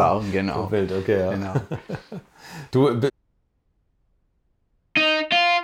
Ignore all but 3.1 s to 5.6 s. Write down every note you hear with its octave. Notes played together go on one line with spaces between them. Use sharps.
D#4
F4